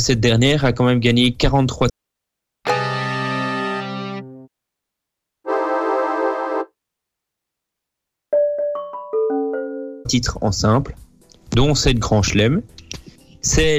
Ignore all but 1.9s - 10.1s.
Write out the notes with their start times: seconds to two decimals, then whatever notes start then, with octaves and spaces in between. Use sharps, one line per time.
2.67 C3 G3 G#4 B4 D#5 G#5 A5
5.47 D#4 E4 G4 A4 C5
8.33 D5
8.58 D5
8.75 C#6
8.93 B5
9.13 A4
9.30 C#4
9.53 C5